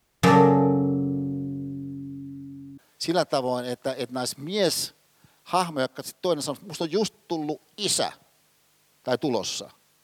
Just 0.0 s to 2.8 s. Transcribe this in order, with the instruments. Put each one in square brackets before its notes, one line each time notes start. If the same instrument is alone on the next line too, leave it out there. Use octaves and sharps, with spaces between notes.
[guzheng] F#2 C#3 F#3 A#3 A4 D5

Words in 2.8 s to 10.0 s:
sillä tavoin, että, että näissä mies hahmo, joka sitten toinen sanoo, musta on just tullut isä tai tulossa.